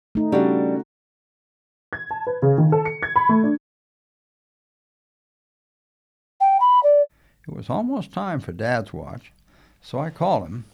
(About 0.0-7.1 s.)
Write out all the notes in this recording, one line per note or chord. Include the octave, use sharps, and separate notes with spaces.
A3 D#4
C#3 G3 D4 F#4 A4
G#6
A5
B4
C#3
D#3
A4
C#7
G#6
B5
A3
D4
G5
B5
D5